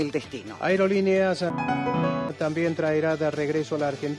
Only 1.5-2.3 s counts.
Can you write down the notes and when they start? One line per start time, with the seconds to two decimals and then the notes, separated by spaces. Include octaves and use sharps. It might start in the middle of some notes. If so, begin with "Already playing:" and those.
Already playing: C#3 E3 B3
1.58 G#5
1.68 C#3 F#5
1.86 B4
1.94 E3 B3
2.03 C#5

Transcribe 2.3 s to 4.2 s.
también traerá de regreso a la Argentina